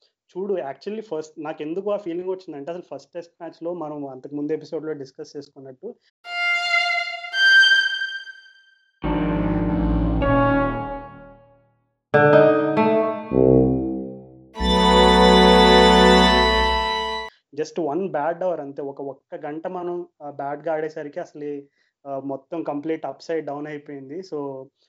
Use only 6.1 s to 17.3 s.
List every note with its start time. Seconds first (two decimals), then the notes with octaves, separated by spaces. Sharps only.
6.28 F5
7.35 G6
9.04 G#1 D#3 F3 D4
9.69 A1
10.22 D#1 C#4 C#5
12.14 D3
12.33 D#4
12.77 A3
13.32 C2
14.60 B1 F#3 A3 B3 B5 A6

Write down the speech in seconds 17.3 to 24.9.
జస్ట్ వన్ బ్యాడ్ అవర్ అంతే. ఒక ఒక్క గంట మనం బ్యాడ్గా ఆడేసరికి అసలు మొత్తం కంప్లీట్ అప్ సైడ్ డౌన్ అయిపోయింది. సో